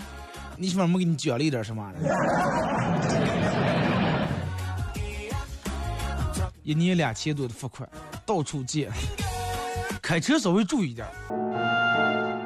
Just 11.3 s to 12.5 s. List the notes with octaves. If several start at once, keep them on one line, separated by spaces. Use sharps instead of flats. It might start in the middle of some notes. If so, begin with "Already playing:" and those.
Already playing: A#2 A3 D#4 F#4
A#2 F5
A3 D#4 F#4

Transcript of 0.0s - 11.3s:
你媳妇没给你奖励点什么？一年两千多的罚款，到处借。开车稍微注意点。